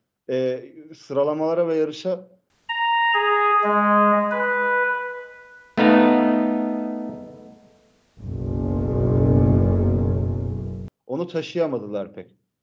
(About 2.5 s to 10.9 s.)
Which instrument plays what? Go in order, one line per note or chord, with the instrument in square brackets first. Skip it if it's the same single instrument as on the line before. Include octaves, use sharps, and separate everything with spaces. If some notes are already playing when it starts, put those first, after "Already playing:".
[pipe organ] A#5
G#4
G#3
B4
[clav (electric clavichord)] A3 B3 D#4 F5
[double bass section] F#1 B1 F#2